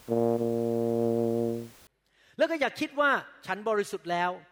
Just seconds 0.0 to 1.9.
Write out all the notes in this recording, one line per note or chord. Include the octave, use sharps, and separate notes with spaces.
A#2
A#2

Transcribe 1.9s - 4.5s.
แล้วก็อย่าคิดว่าฉันบริสุทธิ์แล้ว